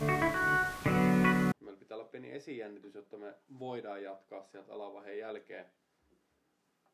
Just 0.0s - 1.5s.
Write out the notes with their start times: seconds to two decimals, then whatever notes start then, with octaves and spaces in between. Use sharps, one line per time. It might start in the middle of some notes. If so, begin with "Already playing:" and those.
Already playing: D3 A3
0.09 F#4
0.22 E4
0.34 F#4
0.86 D3 F#3 B3
1.24 F#4 B4